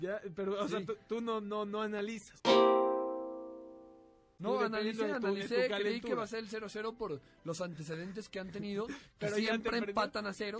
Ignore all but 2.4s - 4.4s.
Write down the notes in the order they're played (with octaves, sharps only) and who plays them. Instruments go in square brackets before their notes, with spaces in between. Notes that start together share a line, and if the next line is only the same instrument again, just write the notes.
[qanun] A#3 C4 E4 G4